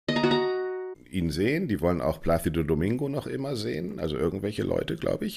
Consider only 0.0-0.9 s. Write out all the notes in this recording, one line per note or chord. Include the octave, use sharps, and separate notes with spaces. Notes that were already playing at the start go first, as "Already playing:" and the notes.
D#5
A#5
F#4
A#5